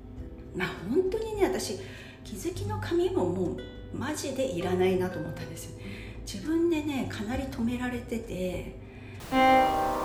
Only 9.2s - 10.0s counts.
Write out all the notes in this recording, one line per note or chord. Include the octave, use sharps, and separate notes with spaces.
C3 D#3 G3 B3 C4